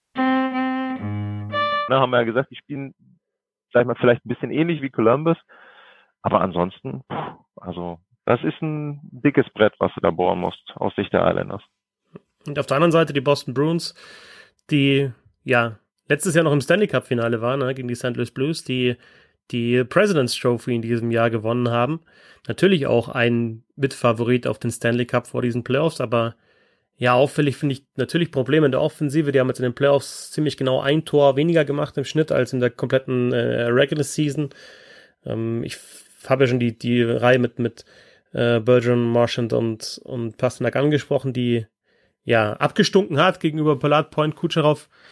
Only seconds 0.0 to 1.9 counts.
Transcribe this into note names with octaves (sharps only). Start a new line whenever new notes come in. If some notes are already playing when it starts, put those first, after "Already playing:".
C4
C4
G#2
D5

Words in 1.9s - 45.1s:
Ne? Haben wir ja gesagt, die spielen, sag ich mal, vielleicht ein bisschen ähnlich wie Columbus, aber ansonsten, also das ist ein dickes Brett, was du da bohren musst aus Sicht der Islanders. Und auf der anderen Seite die Boston Bruins, die ja letztes Jahr noch im Stanley Cup Finale waren, ne, gegen die St. Louis Blues, die die President's Trophy in diesem Jahr gewonnen haben. Natürlich auch ein Mitfavorit auf den Stanley Cup vor diesen Playoffs, aber ja, auffällig finde ich natürlich Probleme in der Offensive. Die haben jetzt in den Playoffs ziemlich genau ein Tor weniger gemacht im Schnitt als in der kompletten äh, Regular Season. Ähm, ich habe ja schon die, die Reihe mit, mit äh, Bergeron, Marchand und, und Pasternak angesprochen, die ja, abgestunken hat gegenüber Pollard Point Kucherov.